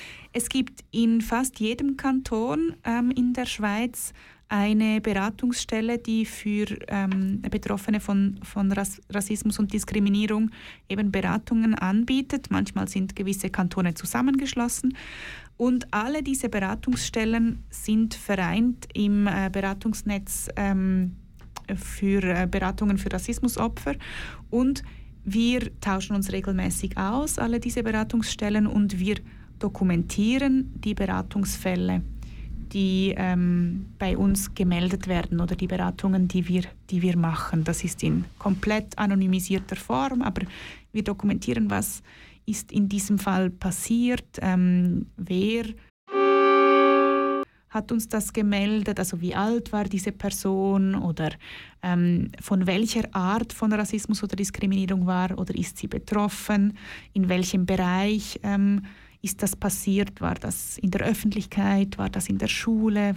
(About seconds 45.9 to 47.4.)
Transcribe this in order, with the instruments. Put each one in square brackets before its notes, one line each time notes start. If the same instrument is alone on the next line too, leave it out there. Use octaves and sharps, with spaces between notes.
[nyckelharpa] C#4 G4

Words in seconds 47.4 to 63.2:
hat uns das gemeldet, also wie alt war diese Person oder ähm, von welcher Art von Rassismus oder Diskriminierung war oder ist sie betroffen, in welchem Bereich ähm, ist das passiert? War das in der Öffentlichkeit? War das in der Schule?